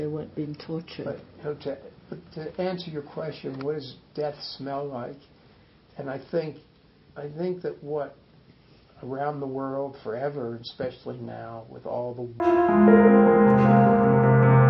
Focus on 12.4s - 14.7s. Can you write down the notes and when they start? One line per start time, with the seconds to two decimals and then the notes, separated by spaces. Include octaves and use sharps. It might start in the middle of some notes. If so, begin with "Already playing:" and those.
Already playing: E4 F4
12.50 F4
12.68 G#3
12.88 A#4
13.07 C4
13.26 G#3
13.46 C3
13.65 A#3
13.85 C3
14.03 C3
14.23 C3
14.43 C3